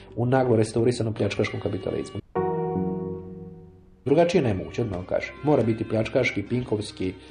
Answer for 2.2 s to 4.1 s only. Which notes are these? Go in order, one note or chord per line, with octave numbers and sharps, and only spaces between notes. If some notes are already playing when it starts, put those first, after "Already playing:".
F#2 E3 F#4 A#4
F#2 E3